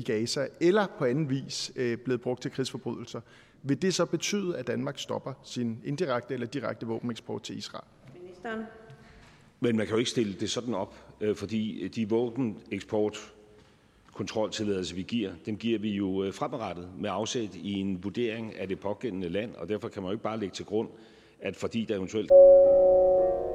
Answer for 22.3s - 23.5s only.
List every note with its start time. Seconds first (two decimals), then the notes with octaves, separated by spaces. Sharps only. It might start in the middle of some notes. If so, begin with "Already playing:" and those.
Already playing: C#4 F#4 C#5 F5
22.64 F#3 C4 D#4
23.17 A#3 F4 C5 D#5